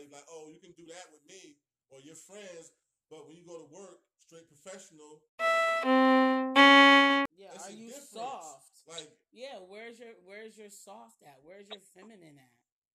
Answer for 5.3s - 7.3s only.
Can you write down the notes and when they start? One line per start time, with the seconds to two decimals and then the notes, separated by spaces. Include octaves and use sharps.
5.41 E5
5.86 C4
6.55 C#4